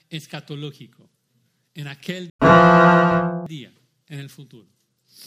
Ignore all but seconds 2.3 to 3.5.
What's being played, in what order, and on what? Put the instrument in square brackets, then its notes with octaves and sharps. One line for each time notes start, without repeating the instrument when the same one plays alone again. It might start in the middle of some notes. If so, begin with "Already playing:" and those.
[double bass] E3 F3